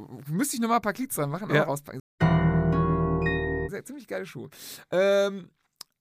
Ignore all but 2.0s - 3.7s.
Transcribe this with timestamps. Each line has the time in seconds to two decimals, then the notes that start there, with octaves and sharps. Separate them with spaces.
2.20 D#1 E3 F#5 F#6 A#6 C7
2.72 C#4
3.22 A#6 D#7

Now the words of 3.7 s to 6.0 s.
Sehr, ziemlich geile Schuhe. Ähm,